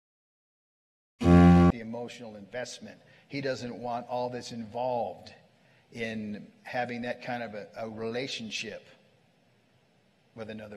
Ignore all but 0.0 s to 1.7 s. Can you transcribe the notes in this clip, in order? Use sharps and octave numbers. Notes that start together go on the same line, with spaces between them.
F2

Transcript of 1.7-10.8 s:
the emotional investment. He doesn't want all that's involved in having that kind of a, a relationship with another